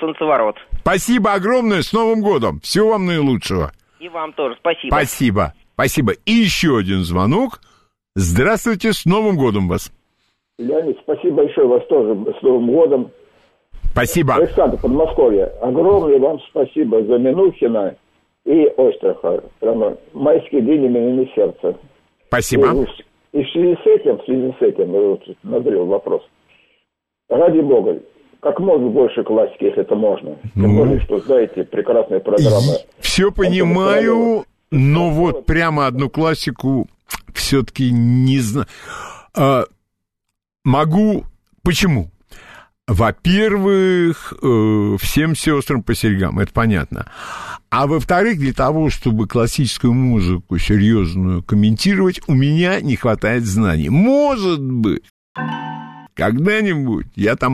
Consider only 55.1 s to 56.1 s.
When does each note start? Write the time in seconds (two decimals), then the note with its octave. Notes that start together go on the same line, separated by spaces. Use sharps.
55.36 D#3 A#3 C#4 C6
55.48 A5
55.52 A#5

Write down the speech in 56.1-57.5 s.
когда-нибудь я там